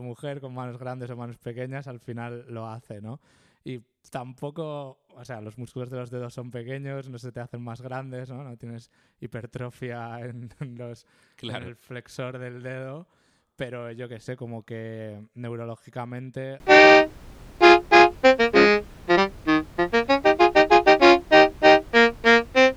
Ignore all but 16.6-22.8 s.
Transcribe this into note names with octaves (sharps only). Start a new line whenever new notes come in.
D#4 G4
F4 G#4
F4 G#4
C4
A#3
C#3 F3 G#3
F3
G3
D#3
F3
A#3
C#4
D#4 G4
F4 G#4
D#4 G4
F4 G#4
D#4 G4
C#4 F4
D#4 G4
D#4 G4
A#3
A#3
C4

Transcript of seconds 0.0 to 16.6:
mujer, con manos grandes o manos pequeñas, al final lo hace, ¿no? Y tampoco, o sea, los músculos de los dedos son pequeños, no se te hacen más grandes, ¿no? No tienes hipertrofia en, los, en el flexor del dedo pero yo que sé, como que neurológicamente